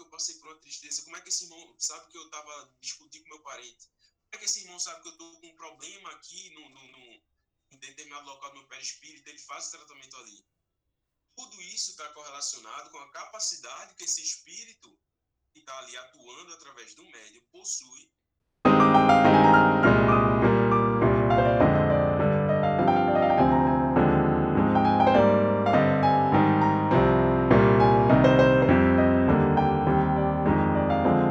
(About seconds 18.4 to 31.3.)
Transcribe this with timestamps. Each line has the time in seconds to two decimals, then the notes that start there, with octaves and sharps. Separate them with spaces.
18.65 G2 D#3 G#3 C4 D#6
18.80 D6
18.94 G5
19.09 F5
19.24 G2 D#3 G#3 C4 D#5
19.34 G#5
19.44 A#5
19.54 F6
19.83 C2 A#2 G#3 F6
20.08 D6
20.12 D#6
20.42 A#2 G3 A#3
20.71 D6
21.01 C2 A#2 G3
21.30 F5
21.38 C5
21.45 D5
21.60 F2 D3 G#3 C4 D#5
21.75 D#5
21.90 D5
22.19 G2 D3 G3
22.49 D#5
22.63 F5
22.78 G2 F3 C4 F5
22.87 G5
22.96 F5
23.08 D5
23.15 D#5
23.22 F5
23.30 G5
23.37 D2 C3 F3 C4 G#5
23.52 A#5
23.67 G#5
23.96 D#2 D3 F3 G#3 C4
24.55 G#2 F3 G#3 C4
24.75 G5
24.85 G#5
25.00 G5
25.07 C5
25.14 G#2 G3 A#3 D5
25.66 F5
25.73 G2 D3 G3 C4 D#5
26.03 G#5
26.32 G#2 D#3 G3
26.61 A#5
26.91 C2 C3 F3 C4
27.50 C2 A#2 G3 A#3
27.80 G#5
28.09 C2 C3 D#3 D#5
28.24 C5
28.39 C5
28.62 C5
28.69 F2 C3 G3
28.98 D#5
29.27 D#2 D3 G3 A#3
29.57 G5
29.87 D#2 D#3 G3 C4
30.16 D5
30.46 F2 D#3 G#3
30.75 D5
30.90 F5
31.04 D3 F3 G#3 C4